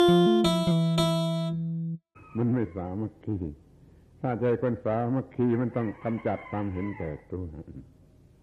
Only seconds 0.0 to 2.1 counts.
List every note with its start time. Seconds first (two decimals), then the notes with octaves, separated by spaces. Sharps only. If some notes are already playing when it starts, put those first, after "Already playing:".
Already playing: F4
0.08 F3
0.26 A3
0.44 F3 E4
0.67 F3
0.71 E3
0.98 E4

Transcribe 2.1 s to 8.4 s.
มันไม่สามัคคีถ้าใจคนสามัคคีมันต้องกำจัดความเห็นแก่ตัว